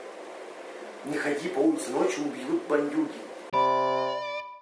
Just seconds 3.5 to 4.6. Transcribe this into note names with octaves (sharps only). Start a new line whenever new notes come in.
C3 D5 B5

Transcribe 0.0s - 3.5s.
Не ходи по улице ночью, убьют бандюги.